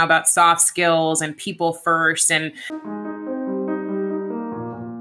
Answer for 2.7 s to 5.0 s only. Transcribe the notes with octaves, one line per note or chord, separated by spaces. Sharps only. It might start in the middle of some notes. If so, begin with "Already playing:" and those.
Already playing: D#4
G#3
D#4
C4
G3
D#4
G3
D#4
A#3
A#2
A#2